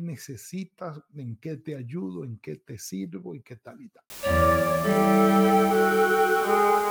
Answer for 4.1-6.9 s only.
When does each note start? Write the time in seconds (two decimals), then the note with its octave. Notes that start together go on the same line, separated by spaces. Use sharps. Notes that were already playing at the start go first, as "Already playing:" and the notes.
4.23 E2 C#5 D5
4.83 G3 E4 A4 G5
5.74 F#4 G5
6.44 G#3